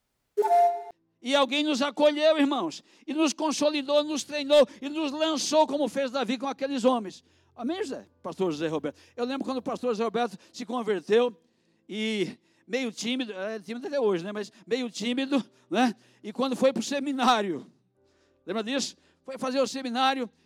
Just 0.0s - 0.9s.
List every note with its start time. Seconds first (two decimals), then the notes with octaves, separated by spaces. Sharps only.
0.38 G#4
0.43 A5
0.49 F5